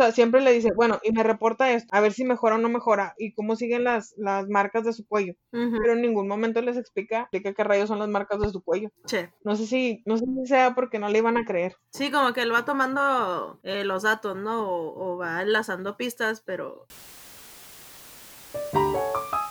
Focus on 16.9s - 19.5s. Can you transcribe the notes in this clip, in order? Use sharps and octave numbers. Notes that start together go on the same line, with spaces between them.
D5
D2 G4 A#5 B5
A4 C#5 F#5 G#5
D6
G#5 D#6 E6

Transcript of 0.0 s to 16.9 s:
sea, siempre le dice, bueno, y me reporta esto, a ver si mejora o no mejora, y cómo siguen las, las marcas de su cuello, pero en ningún momento les explica, explica qué rayos son las marcas de su cuello. Sí. No sé si no sé si sea porque no le iban a creer. Sí, como que él va tomando eh, los datos, ¿no? O, va enlazando pistas, pero...